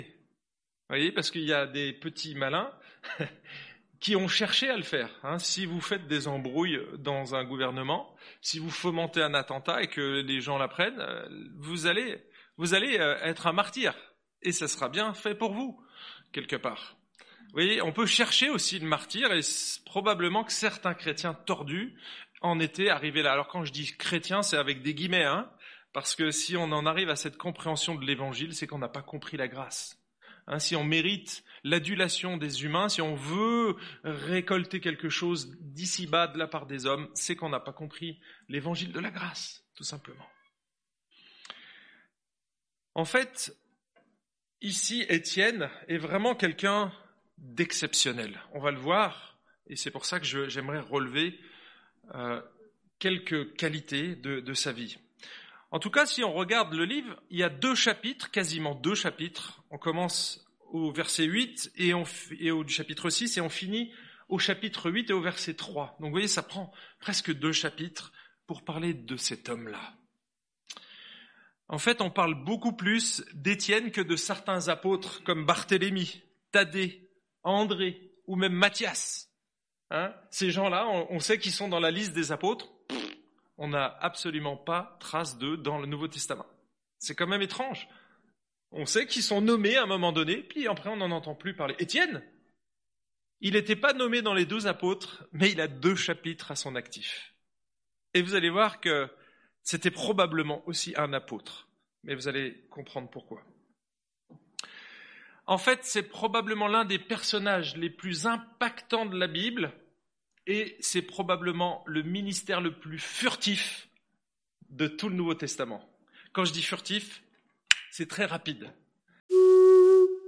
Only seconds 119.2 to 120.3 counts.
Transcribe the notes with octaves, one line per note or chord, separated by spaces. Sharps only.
F#4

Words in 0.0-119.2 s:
Vous voyez, parce qu'il y a des petits malins qui ont cherché à le faire. Hein. Si vous faites des embrouilles dans un gouvernement, si vous fomentez un attentat et que les gens l'apprennent, euh, vous allez, vous allez euh, être un martyr. Et ça sera bien fait pour vous, quelque part. Vous voyez, on peut chercher aussi le martyr et probablement que certains chrétiens tordus en étaient arrivés là. Alors quand je dis chrétien, c'est avec des guillemets, hein, parce que si on en arrive à cette compréhension de l'évangile, c'est qu'on n'a pas compris la grâce. Hein, si on mérite l'adulation des humains, si on veut récolter quelque chose d'ici-bas de la part des hommes, c'est qu'on n'a pas compris l'évangile de la grâce, tout simplement. En fait, ici, Étienne est vraiment quelqu'un d'exceptionnel. On va le voir, et c'est pour ça que j'aimerais relever euh, quelques qualités de, de sa vie. En tout cas, si on regarde le livre, il y a deux chapitres, quasiment deux chapitres. On commence au verset 8 et, au chapitre 6 et on finit au chapitre 8 et au verset 3. Donc vous voyez, ça prend presque deux chapitres pour parler de cet homme-là. En fait, on parle beaucoup plus d'Étienne que de certains apôtres comme Barthélemy, Thaddée, André ou même Matthias. Hein Ces gens-là, on, sait qu'ils sont dans la liste des apôtres. on n'a absolument pas trace d'eux dans le Nouveau Testament. C'est quand même étrange. On sait qu'ils sont nommés à un moment donné, puis après on n'en entend plus parler. Étienne, il n'était pas nommé dans les douze apôtres, mais il a deux chapitres à son actif. Et vous allez voir que c'était probablement aussi un apôtre. Mais vous allez comprendre pourquoi. En fait, c'est probablement l'un des personnages les plus impactants de la Bible et c'est probablement le ministère le plus furtif de tout le Nouveau Testament. Quand je dis furtif, c'est très rapide.